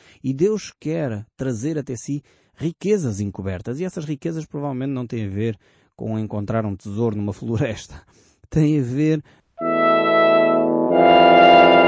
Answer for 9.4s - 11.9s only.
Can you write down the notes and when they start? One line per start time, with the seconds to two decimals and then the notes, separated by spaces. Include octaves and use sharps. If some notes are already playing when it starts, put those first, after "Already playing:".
9.60 E2 B2 A3 E5
10.89 F2 E3 G3 F5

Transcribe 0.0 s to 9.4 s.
E Deus quer trazer até si riquezas encobertas. E essas riquezas provavelmente não têm a ver com encontrar um tesouro numa floresta. Tem a ver